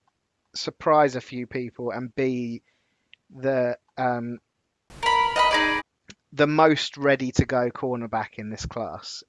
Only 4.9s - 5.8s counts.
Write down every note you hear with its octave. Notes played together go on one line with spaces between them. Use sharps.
A#4 B5
D#5 F#5 B5
D#4 G#4 D5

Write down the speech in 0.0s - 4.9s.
surprise a few people and be the um,